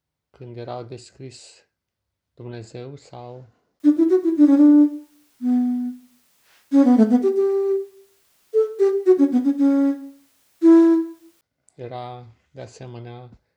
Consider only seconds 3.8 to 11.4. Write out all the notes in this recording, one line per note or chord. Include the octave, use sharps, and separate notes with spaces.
D4
E4
F#4
E4
D4
C#4
D4
B3
C#4
B3
A3
B3
G4
G4
A4
G4
F#4
C#4
B3
C#4
C#4
E4